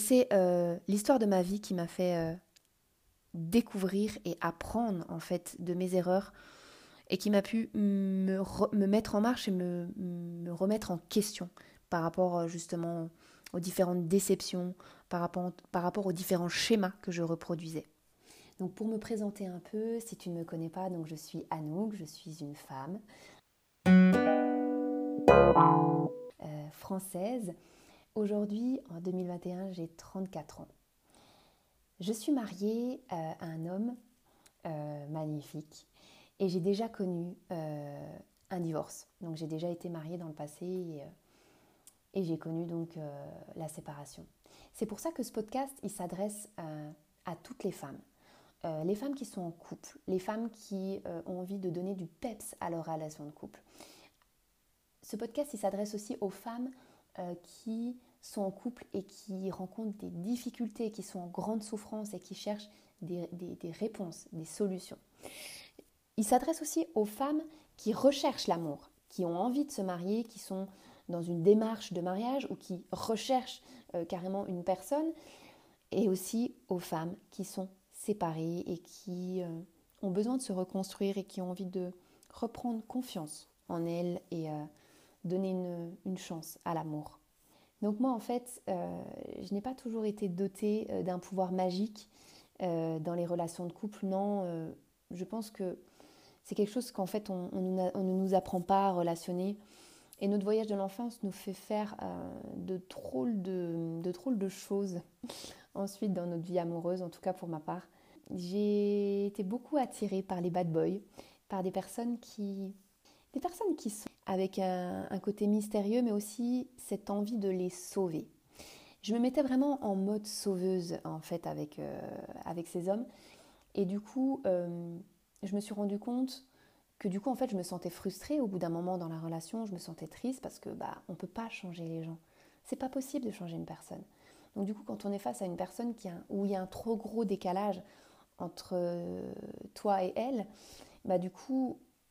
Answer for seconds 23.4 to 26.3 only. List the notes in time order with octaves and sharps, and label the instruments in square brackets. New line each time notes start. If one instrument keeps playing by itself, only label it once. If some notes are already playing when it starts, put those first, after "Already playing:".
[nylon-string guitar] F#3 F#4
B3 D4
[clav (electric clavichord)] D#5 G5
[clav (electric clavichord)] C#2 F3 [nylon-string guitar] B4
[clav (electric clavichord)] D3 E3